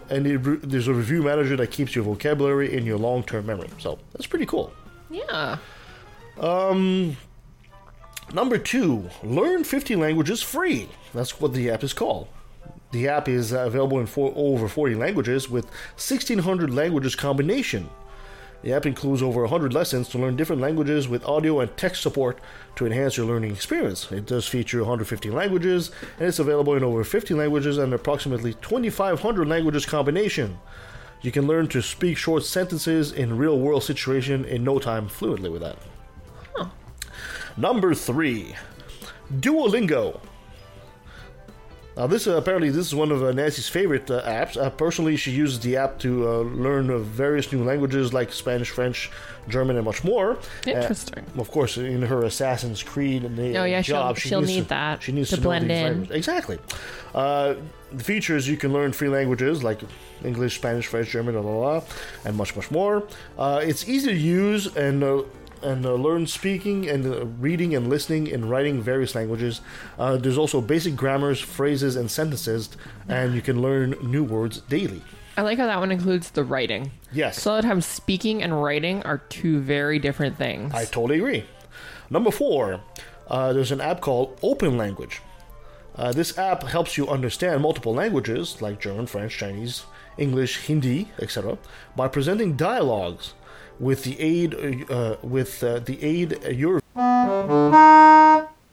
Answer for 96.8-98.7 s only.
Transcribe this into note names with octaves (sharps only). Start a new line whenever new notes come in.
B3
G3
D3
D#4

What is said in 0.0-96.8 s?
and it, re- there's a review manager that keeps your vocabulary in your long-term memory. So that's pretty cool. yeah. Um, Number two, learn 50 languages free. That's what the app is called. The app is available in four, over 40 languages with 1,600 languages combination. The app includes over 100 lessons to learn different languages with audio and text support to enhance your learning experience. It does feature 150 languages, and it's available in over 50 languages and approximately 2,500 languages combination. You can learn to speak short sentences in real world situation in no time fluently with that. Number three, Duolingo. Now, this uh, apparently this is one of uh, Nancy's favorite uh, apps. Uh, personally, she uses the app to uh, learn uh, various new languages like Spanish, French, German, and much more. Interesting. Uh, of course, in her Assassin's Creed and the Oh, yeah, she'll- job, she she'll needs need to, that She needs to to, blend in. languages. Exactly. Uh, the features you can learn free languages like English, Spanish, French, German, blah, blah, blah, and much, much more. Uh, it's easy to use and uh, and uh, learn speaking and uh, reading and listening and writing various languages. Uh, there's also basic grammars, phrases, and sentences, and you can learn new words daily. I like how that one includes the writing. Yes. So a lot of times speaking and writing are two very different things. I totally agree. Number four, uh, there's an app called Open Language. Uh, this app helps you understand multiple languages like German, French, Chinese, English, Hindi, etc., by presenting dialogues with the aid uh, with uh, the aid uh, your